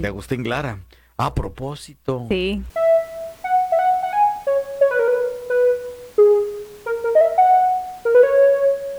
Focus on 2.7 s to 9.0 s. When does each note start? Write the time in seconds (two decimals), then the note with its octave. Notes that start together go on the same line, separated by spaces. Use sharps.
2.76 E5
3.44 F#5
3.72 E5
3.79 F#5
4.03 F#5
4.13 G#5
4.47 C#5
4.81 C#5
4.91 B4
4.99 A#4
5.08 B4
5.50 B4
6.18 G#4
6.86 A#4
7.04 A#4
7.15 D#5
7.21 E5
7.38 F#5
8.05 A#4
8.15 B4
8.23 C#5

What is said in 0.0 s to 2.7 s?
de Agustín Lara. A propósito, Sí.